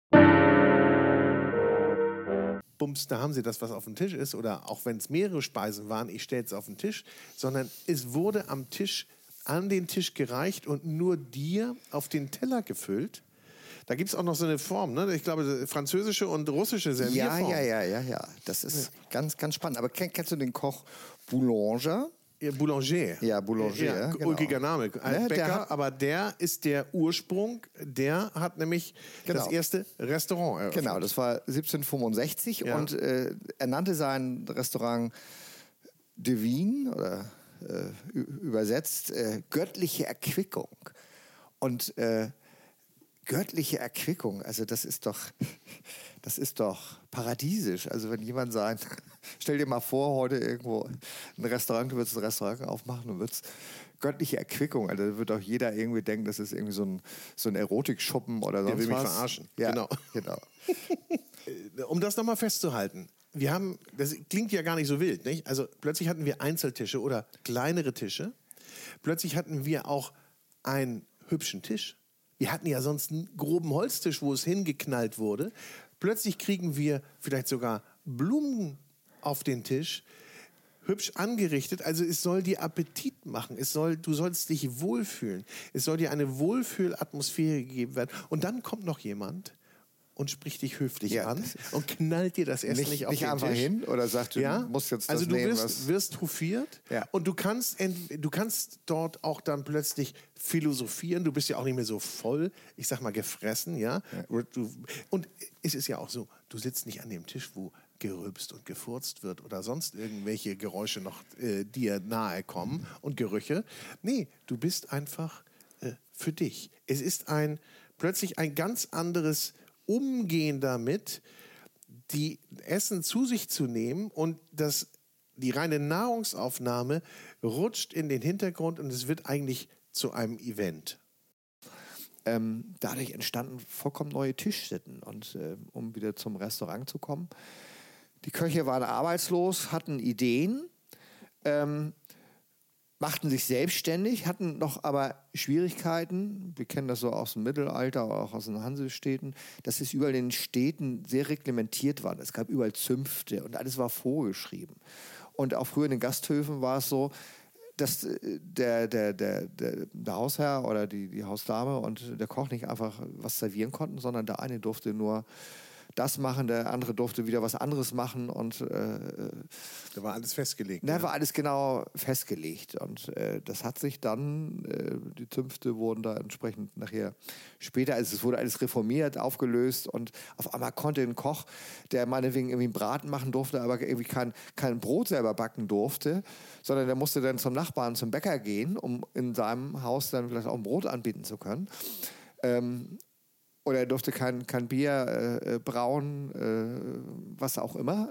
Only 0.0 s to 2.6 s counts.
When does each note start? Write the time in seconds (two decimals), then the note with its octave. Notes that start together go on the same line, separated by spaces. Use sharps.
0.13 D2 G2 C#3 E3 D4
1.52 D2 G#2 A#4
1.95 A#4
2.26 E2 G3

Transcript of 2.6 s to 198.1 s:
bums, da haben sie das, was auf dem Tisch ist, oder auch wenn es mehrere Speisen waren, ich stelle es auf den Tisch, sondern es wurde am Tisch, an den Tisch gereicht und nur dir auf den Teller gefüllt. Da gibt es auch noch so eine Form, ne? Ich glaube, französische und russische Servierform. Ja, ja, ja, ja, ja. Das ist ja. ganz, ganz spannend. Aber kennst du den Koch Boulanger? Ja, Boulanger. Ja, Boulanger. Ja, genau. Ulkiger Name. Ein ne, Bäcker, hat, aber der ist der Ursprung. Der hat nämlich genau. das erste Restaurant eröffnet. Genau, das war 1765 ja. und äh, er nannte sein Restaurant Divine oder äh, übersetzt äh, göttliche Erquickung. Und äh, göttliche Erquickung, also das ist doch, das ist doch paradiesisch. Also wenn jemand sagt, stell dir mal vor, heute irgendwo ein Restaurant, du würdest ein Restaurant aufmachen und würdest göttliche Erquickung, also da wird auch jeder irgendwie denken, das ist irgendwie so ein, so ein Erotikschuppen oder sonst Der will was. mich verarschen. Ja, genau. genau. um das nochmal festzuhalten, wir haben, das klingt ja gar nicht so wild, nicht? Also plötzlich hatten wir Einzeltische oder kleinere Tische. Plötzlich hatten wir auch einen hübschen Tisch. Wir hatten ja sonst einen groben Holztisch, wo es hingeknallt wurde. Plötzlich kriegen wir vielleicht sogar Blumen auf den Tisch, hübsch angerichtet. Also es soll dir Appetit machen. Es soll, du sollst dich wohlfühlen. Es soll dir eine Wohlfühlatmosphäre gegeben werden. Und dann kommt noch jemand und spricht dich höflich Ja, an und knallt dir das Essen Nicht- nicht, auf nicht den einfach Tisch. hin oder sagt, du ja? musst jetzt das Also du nehmen, wirst, was- wirst hofiert Ja. und du kannst, du kannst dort auch dann plötzlich philosophieren. Du bist ja auch nicht mehr so voll, ich sag mal, gefressen, ja. Du, und es ist ja auch so, du sitzt nicht an dem Tisch, wo gerülpst und gefurzt wird oder sonst irgendwelche Geräusche noch äh, dir nahe kommen und Gerüche. Nee, du bist einfach äh, für dich. Es ist ein plötzlich ein ganz anderes Umgehen damit, die Essen zu sich zu nehmen und das, die reine Nahrungsaufnahme rutscht in den Hintergrund und es wird eigentlich zu einem Event. ähm, dadurch entstanden vollkommen neue Tischsitten. Und äh, um wieder zum Restaurant zu kommen, die Köche waren arbeitslos, hatten Ideen, ähm, machten sich selbstständig, hatten noch aber Schwierigkeiten. Wir kennen das so aus dem Mittelalter, auch aus den Hansestädten, dass es überall in den Städten sehr reglementiert war. Es gab überall Zünfte und alles war vorgeschrieben. Und auch früher in den Gasthöfen war es so, dass äh, der, der, der, der, Hausherr oder die, die Hausdame und der Koch nicht einfach was servieren konnten, sondern der eine durfte nur das machen, der andere durfte wieder was anderes machen und äh, Da war alles festgelegt. da ja. war alles genau festgelegt. Und äh, das hat sich dann, äh, die Zünfte wurden da entsprechend nachher später, also es wurde alles reformiert, aufgelöst und auf einmal konnte ein Koch, der meinetwegen irgendwie einen Braten machen durfte, aber irgendwie kein, kein Brot selber backen durfte, sondern der musste dann zum Nachbarn, zum Bäcker gehen, um in seinem Haus dann vielleicht auch ein Brot anbieten zu können. Ähm, oder er durfte kein, kein Bier äh, äh, brauen, äh, was auch immer.